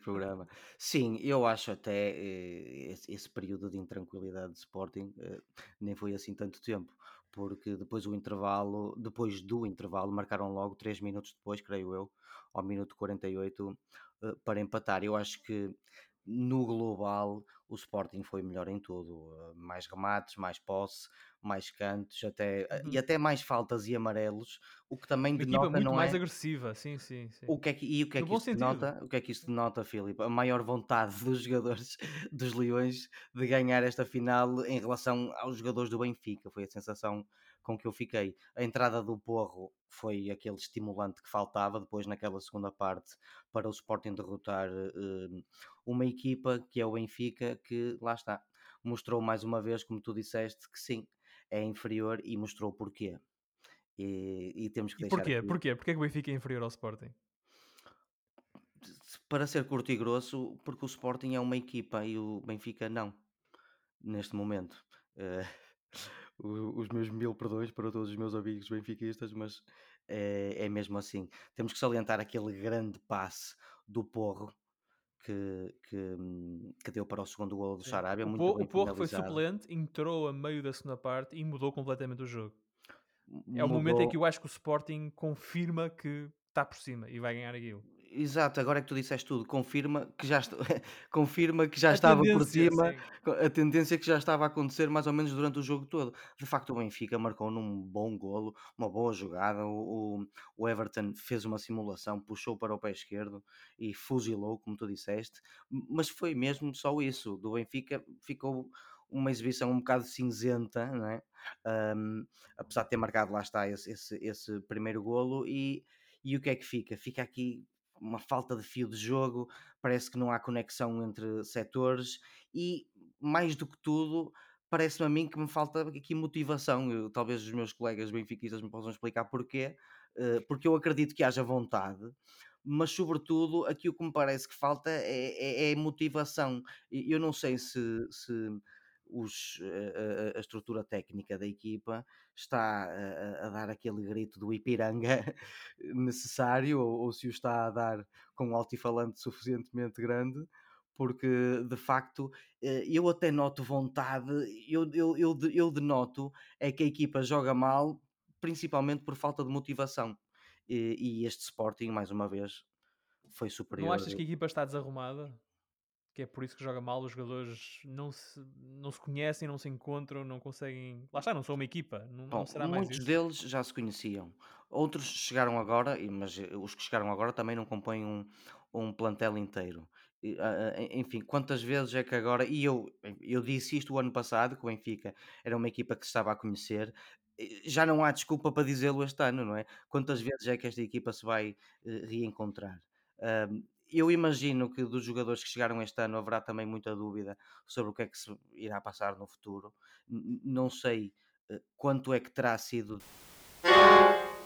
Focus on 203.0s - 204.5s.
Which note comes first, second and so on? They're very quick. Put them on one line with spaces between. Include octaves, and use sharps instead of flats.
F3 F#4 G3 G#3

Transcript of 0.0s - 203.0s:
programa. Sim, eu acho até eh, esse, período de intranquilidade de Sporting eh, nem foi assim tanto tempo, porque depois o intervalo, depois do intervalo, marcaram logo 3 minutos depois, creio eu, ao minuto 48, eh, para empatar. Eu acho que no global o Sporting foi melhor em tudo, mais remates, mais posse, mais cantos até, Uhum. e até mais faltas e amarelos, o que também Uma equipa denota muito não mais é... agressiva, sim, sim, sim. O que é que, e o que é No que isto sentido. denota? O que é que isto denota, Filipe? A maior vontade dos jogadores dos Leões de ganhar esta final em relação aos jogadores do Benfica. Foi a sensação com que eu fiquei. A entrada do Porro foi aquele estimulante que faltava depois naquela segunda parte para o Sporting derrotar eh, uma equipa que é o Benfica que lá está. Mostrou mais uma vez, como tu disseste, que sim, é inferior e mostrou porquê. E, e temos que E deixar porquê? aqui- Porquê? Porquê que o Benfica é inferior ao Sporting? para ser curto e grosso, porque o Sporting é uma equipa e o Benfica não, neste momento. O- os meus mil perdões para todos os meus amigos benfiquistas, mas é, é mesmo assim. Temos que salientar aquele grande passe do Porro que, que, hum, que deu para o segundo golo do. Sarabia. o, muito Po- bem o Porro foi suplente, entrou a meio da segunda parte e mudou completamente o jogo. É o momento em que eu acho que o Sporting confirma que está por cima e vai ganhar aquilo. Exato, agora é que tu disseste tudo, confirma que já, est- confirma que já A estava por cima sim. a tendência que já estava a acontecer mais ou menos durante o jogo todo. De facto, o Benfica marcou num bom golo, uma boa jogada. O, o- Everton fez uma simulação, puxou para o pé esquerdo e fuzilou, como tu disseste. Mas foi mesmo só isso. Do Benfica ficou uma exibição um bocado cinzenta, não é? Ahm, apesar de ter marcado lá está esse, esse, esse primeiro golo. E, e o que é que fica? Fica aqui uma falta de fio de jogo, parece que não há conexão entre setores e, mais do que tudo, parece-me a mim que me falta aqui motivação. Eu- talvez os meus colegas benfiquistas me possam explicar porquê, eh, porque eu acredito que haja vontade, mas, sobretudo, aqui o que me parece que falta é, é- é motivação. Eu não sei se. se os, eh, a, a- a estrutura técnica da equipa está a, a- dar aquele grito do Ipiranga necessário ou, ou se o está a dar com um altifalante suficientemente grande, porque de facto eh, eu até noto vontade, eu, eu, eu, eu denoto é que a equipa joga mal, principalmente por falta de motivação. E, e este Sporting, mais uma vez, foi superior. Não achas que a equipa está desarrumada? Que é por isso que joga mal, os jogadores não se, não se conhecem, não se encontram, não conseguem. Lá está, não são uma equipa. Não, Bom, não será mais muitos isso? deles já se conheciam. Outros chegaram agora, e- mas eh, os que chegaram agora também não compõem um, um plantel inteiro. En- enfim, quantas vezes é que agora. E eu, eu disse isto o ano passado, que o Benfica era uma equipa que se estava a conhecer. Já não há desculpa para dizê-lo este ano, não é? Quantas vezes é que esta equipa se vai eh, reencontrar? Ahm, eu imagino que dos jogadores que chegaram este ano haverá também muita dúvida sobre o que é que se irá passar no futuro. Não sei eh, quanto é que terá sido